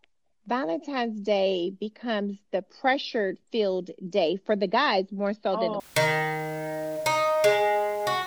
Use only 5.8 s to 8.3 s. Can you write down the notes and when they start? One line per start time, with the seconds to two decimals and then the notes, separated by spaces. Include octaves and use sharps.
5.96 D#3
7.06 D#4
7.44 G#3
8.07 F#4